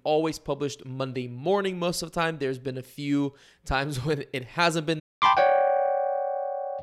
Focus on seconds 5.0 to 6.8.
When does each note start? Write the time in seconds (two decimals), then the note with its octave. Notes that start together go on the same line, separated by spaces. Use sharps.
5.22 G5 A5 B5 C6 D6
5.37 C#5 D5 F#5 G5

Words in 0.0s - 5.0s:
always published Monday morning most of the time. There's been a few times when it hasn't been